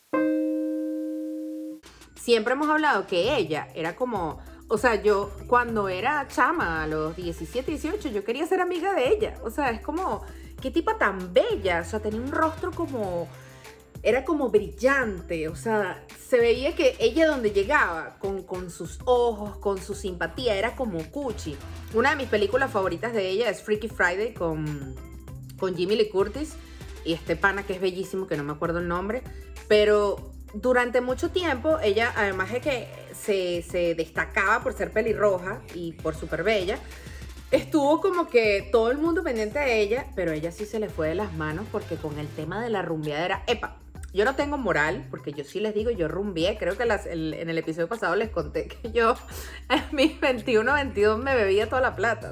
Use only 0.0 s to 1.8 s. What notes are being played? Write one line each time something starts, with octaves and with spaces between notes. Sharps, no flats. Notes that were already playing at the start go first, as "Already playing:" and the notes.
D#4 C5